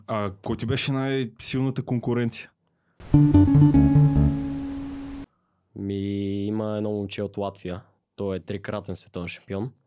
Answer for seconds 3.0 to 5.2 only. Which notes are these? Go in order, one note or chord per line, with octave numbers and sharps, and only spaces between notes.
D3 D4
F#2 D4
C#4
D3
D4
D2 C#4
D3
D2